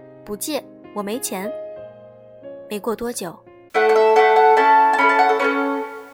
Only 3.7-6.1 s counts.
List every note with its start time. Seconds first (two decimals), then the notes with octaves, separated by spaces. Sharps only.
3.74 A3 E4 A4 F#5
3.89 F#5
3.96 E5
4.16 A3 E4 A4 F#5
4.36 F#5
4.57 C#4 E4 A4 A5
4.93 A5
4.98 C#4 E4 A4 B5
5.09 A5
5.19 F#5
5.29 A4
5.39 C#4 F#4 A4 B4